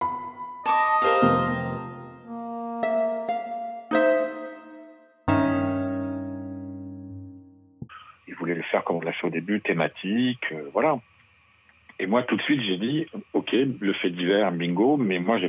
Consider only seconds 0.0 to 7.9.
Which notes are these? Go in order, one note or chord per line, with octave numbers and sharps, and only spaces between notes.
B5
D#5 A5 C#6 D6
G4 A#4 C5 F5
F1
A#3
E5
F5
D#4 C5 E5
G2 D#3 C#4 D#4 E5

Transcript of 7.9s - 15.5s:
il voulait le faire comme on l'a fait au début, thématique, euh, voilà. Et moi, tout de suite, j'ai dit, ok, le fait divers, bingo, mais moi, j'ai